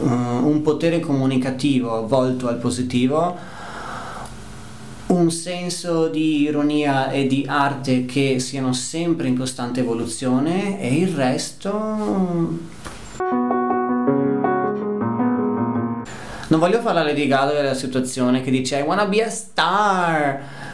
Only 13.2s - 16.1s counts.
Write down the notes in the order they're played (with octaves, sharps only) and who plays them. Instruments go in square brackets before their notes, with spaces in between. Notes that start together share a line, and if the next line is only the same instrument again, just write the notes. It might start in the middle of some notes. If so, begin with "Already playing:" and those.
Already playing: [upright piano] F#4
B3
F#4
F#4
B3
C#3
G#3
F#4
G#3
G#3
A#2
B3
G#3
A#2
A#2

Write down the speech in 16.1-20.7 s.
non voglio fare la Lady Gaga della situazione che dice I wanna be a star